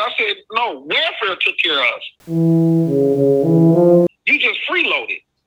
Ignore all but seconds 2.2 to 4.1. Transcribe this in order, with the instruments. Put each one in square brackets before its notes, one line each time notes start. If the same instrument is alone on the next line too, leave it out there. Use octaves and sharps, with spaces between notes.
[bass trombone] E3
C#3
C#3
E3
F3